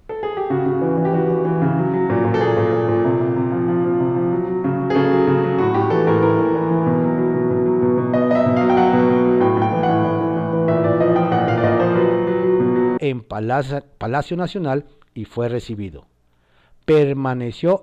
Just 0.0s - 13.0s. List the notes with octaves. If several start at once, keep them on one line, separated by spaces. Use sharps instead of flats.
A4
G#4
G4
C#3 F#4
C#3
E3
E3
G4
E3 F#4
E3
E3
C#3
F#3
F#3
A#2
A#2
A4
A#2 G#4
A#2
A#2
A#2
C3
C3
C3
F3
F3
F3
C3
F3
F#3
F#3
C#3
F#3
G#4
C#3 A4
F#3
C#3
F#3
A2 F#4
A2 G4
E3 A4
A2 A#4
A2 A#4
E3
E3
E3
B2
F#3
F#3
B2
B2
F#3
B2
B2
B2 D#5
F#3 D#5
E5
B2
F#3 F5
G5
F#3 F#5
B2
B2
F#3
A2 G5
A2 G5
E3
F#5
A2
A2
E3
A2
E3
A#2 E5
A#2 D5
F3 D#5
F3 G5
A#2 F#5
A#2 F5
D5
A#2 D#5
F3 C5
F#3 B4
F#3
F#3
F#3
B2
F#3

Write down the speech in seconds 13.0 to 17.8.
en Palacio Nacional y fue recibido. Permaneció